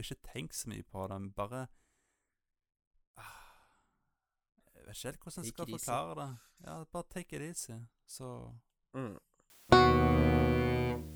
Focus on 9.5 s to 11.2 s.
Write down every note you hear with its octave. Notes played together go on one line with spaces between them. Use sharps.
D#2 B2 F#4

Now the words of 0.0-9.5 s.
Ikke tenk så mye på det. Bare ah, Jeg vet ikke helt hvordan jeg skal forklare det. Ja, bare take it easy. Så mm.